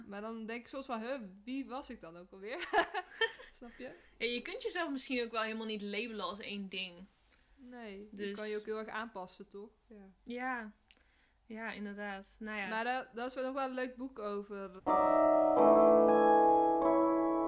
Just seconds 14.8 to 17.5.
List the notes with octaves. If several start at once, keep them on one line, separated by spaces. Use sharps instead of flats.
F#3 D#4 D5 E5
E3 A3 D4
G#5
E4 C#5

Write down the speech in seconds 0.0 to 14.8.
Maar dan denk ik soms van, huh, wie was ik dan ook alweer? Snap je? ja, je kunt jezelf misschien ook wel helemaal niet labelen als één ding. Nee, die Dus- kan je ook heel erg aanpassen, toch? Ja. Ja, ja, inderdaad. Nou ja. Maar daar daar is wel nog wel een leuk boek over.